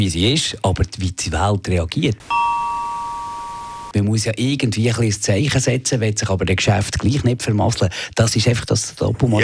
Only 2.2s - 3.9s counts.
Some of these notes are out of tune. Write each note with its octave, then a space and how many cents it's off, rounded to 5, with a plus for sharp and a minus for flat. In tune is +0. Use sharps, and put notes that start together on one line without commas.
A#5 +15 D6 -45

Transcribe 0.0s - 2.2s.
wie sie ist, aber wie die Welt reagiert.